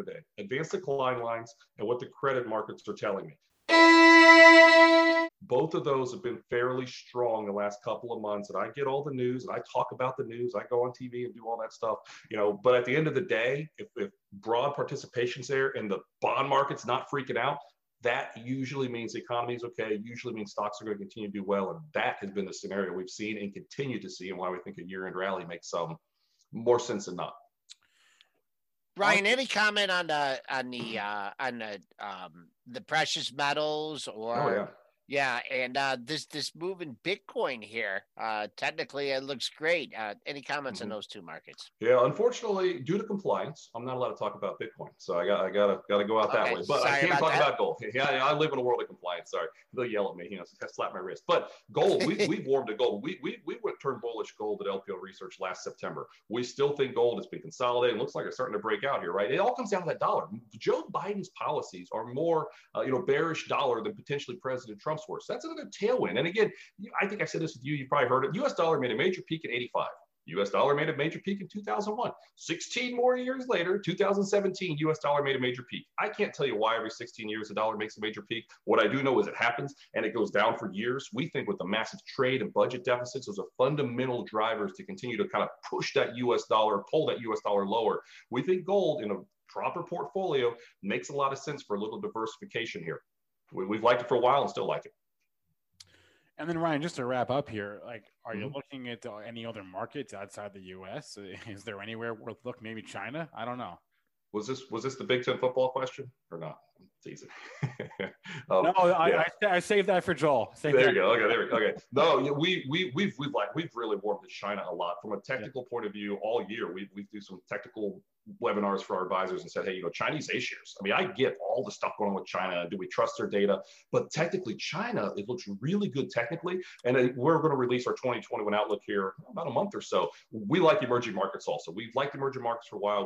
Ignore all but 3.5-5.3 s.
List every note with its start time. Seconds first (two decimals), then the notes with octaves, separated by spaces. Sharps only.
3.70 E4
4.67 E4